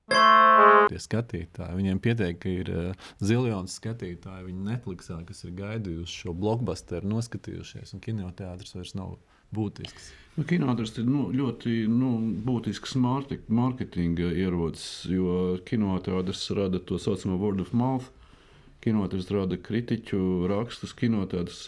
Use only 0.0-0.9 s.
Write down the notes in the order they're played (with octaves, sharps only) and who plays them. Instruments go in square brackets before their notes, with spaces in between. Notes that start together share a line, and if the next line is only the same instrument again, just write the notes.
[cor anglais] A3 [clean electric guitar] C5 [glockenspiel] C6 G#6
[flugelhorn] G#3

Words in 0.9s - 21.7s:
tie skatītāji. Viņiem pietiek, ka ir ziljons skatītāji viņa Netflixā, kas ir gaidījuši šo blockbusteru, noskatījušies, un kinoteātris vairs nav būtisks. Nu, Kinoteātris ir nu, ļoti nu, būtisks mārketinga ierocis, jo kinoteātris rada to saucamo word of mouth. Kinoteātris rada kritiķu rakstus, kinoteātris